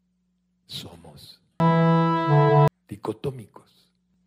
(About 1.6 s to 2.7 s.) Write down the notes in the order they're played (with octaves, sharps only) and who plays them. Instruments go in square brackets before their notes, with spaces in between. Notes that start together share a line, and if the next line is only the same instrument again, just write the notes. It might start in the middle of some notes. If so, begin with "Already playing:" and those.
Already playing: [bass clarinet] E3 [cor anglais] E4
[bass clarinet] D3
D3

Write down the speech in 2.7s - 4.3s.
dicotómicos.